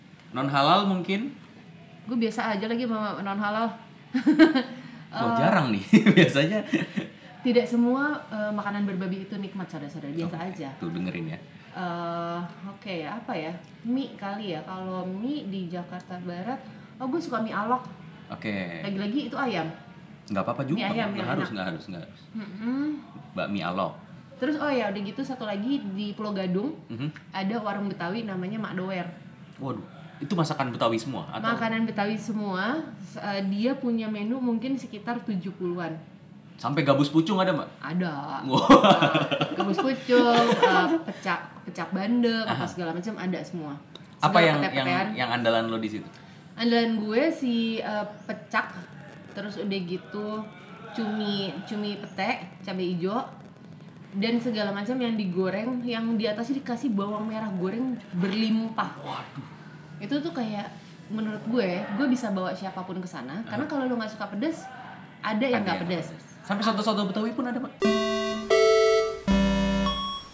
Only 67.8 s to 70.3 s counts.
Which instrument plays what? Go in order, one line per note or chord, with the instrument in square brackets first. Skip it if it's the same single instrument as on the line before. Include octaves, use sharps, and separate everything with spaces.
[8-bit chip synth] A3 G4
G4 A4 E5
A1 G3
C#6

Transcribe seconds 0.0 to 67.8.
non halal mungkin. gue biasa aja lagi sama non halal. Oh, jarang nih biasanya. Tidak semua eh, makanan berbabi itu nikmat saudara-saudara, biasa aja. Tuh dengerin ya. eh Oke, apa ya? Mie kali ya. Kalau mie di Jakarta Barat, oh gue suka mie alok. Oke. Lagi-lagi itu ayam. Nggak apa-apa juga. Mie ayam nggak harus, nggak harus, nggak harus. Mm-mm. Bakmi alok. Terus oh ya udah gitu satu lagi di Pulau Gadung Mhm. ada warung Betawi namanya Mak Doer. Waduh, itu masakan Betawi semua atau? Makanan Betawi semua, eh, dia punya menu mungkin sekitar 70-an. Sampai gabus pucung ada mbak? Ada. Eh, Gabus pucung, eh, pecak pecak bandeng, apa segala macam ada semua. Apa Segala yang yang pete-petean. yang andalan lo di situ? Andalan gue si eh, pecak, terus udah gitu cumi cumi pete, cabai hijau, dan segala macam yang digoreng, yang di atasnya dikasih bawang merah goreng berlimpah. Waduh. Itu tuh kayak menurut gue, gue bisa bawa siapa pun ke sana, karena kalau lo nggak suka pedas, ada yang nggak pedas. Sampai soto-soto Betawi pun ada mbak?